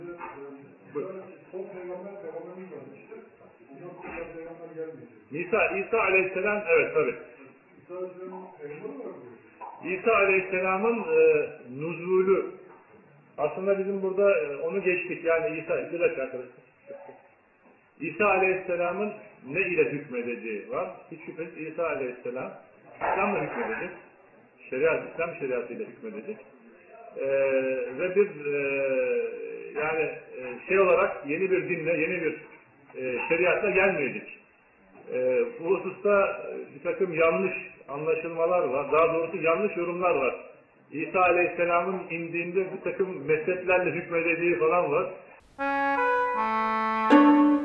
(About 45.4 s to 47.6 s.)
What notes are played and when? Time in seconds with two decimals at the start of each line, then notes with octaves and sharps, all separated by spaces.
45.59 C#4
45.97 B4
46.37 A3
47.10 D4 C#5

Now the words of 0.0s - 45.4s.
Buyurun. İsa, İsa Aleyhisselam, evet mı? İsa Aleyhisselam'ın e, nuzulü aslında bizim burada e, onu geçtik yani İsa bir dakika arkadaşlar. İsa Aleyhisselam'ın ne ile hükmedeceği var. Hiç şüphesiz İsa Aleyhisselam İslam'la hükmedecek. Şeriat, İslam şeriatıyla hükmedecek. E, ve bir e, yani e, şey olarak yeni bir dinle, yeni bir e, şeriatla gelmeyecek. Ee, bu hususta e, bir takım yanlış anlaşılmalar var. Daha doğrusu yanlış yorumlar var. İsa Aleyhisselam'ın indiğinde bir takım mezheplerle hükmedeceği falan var.